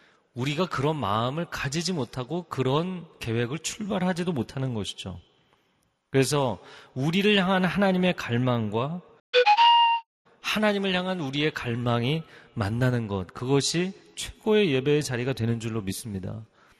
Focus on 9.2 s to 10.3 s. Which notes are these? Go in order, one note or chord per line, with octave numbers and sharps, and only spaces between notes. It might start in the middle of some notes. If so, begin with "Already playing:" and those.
B4
G#5
A#5